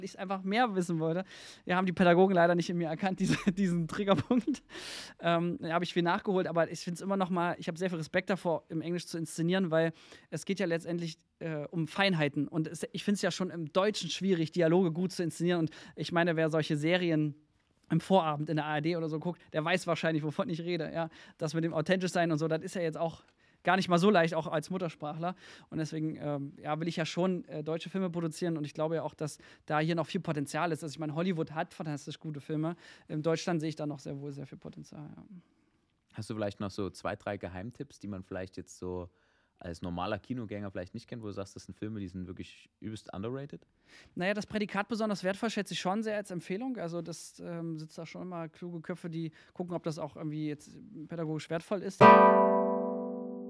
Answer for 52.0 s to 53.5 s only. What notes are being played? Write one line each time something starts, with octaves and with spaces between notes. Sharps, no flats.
G3 A3 B3 G4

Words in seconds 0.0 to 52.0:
ich es einfach mehr wissen wollte. Ja, haben die Pädagogen leider nicht in mir erkannt, diese, diesen Triggerpunkt. Ähm, da habe ich viel nachgeholt, aber ich finde es immer noch mal, ich habe sehr viel Respekt davor, im Englisch zu inszenieren, weil es geht ja letztendlich äh, um Feinheiten. Und es, ich finde es ja schon im Deutschen schwierig, Dialoge gut zu inszenieren. Und ich meine, wer solche Serien im Vorabend in der ARD oder so guckt, der weiß wahrscheinlich, wovon ich rede. Ja? Das mit dem authentisch sein und so, das ist ja jetzt auch gar nicht mal so leicht, auch als Muttersprachler. Und deswegen ähm, ja, will ich ja schon äh, deutsche Filme produzieren und ich glaube ja auch, dass da hier noch viel Potenzial ist. Also ich meine, Hollywood hat fantastisch gute Filme. In Deutschland sehe ich da noch sehr wohl sehr viel Potenzial. Ja. Hast du vielleicht noch so zwei, drei Geheimtipps, die man vielleicht jetzt so als normaler Kinogänger vielleicht nicht kennt, wo du sagst, das sind Filme, die sind wirklich übelst underrated? Naja, das Prädikat besonders wertvoll schätze ich schon sehr als Empfehlung. Also das ähm, sitzt da schon immer kluge Köpfe, die gucken, ob das auch irgendwie jetzt pädagogisch wertvoll ist.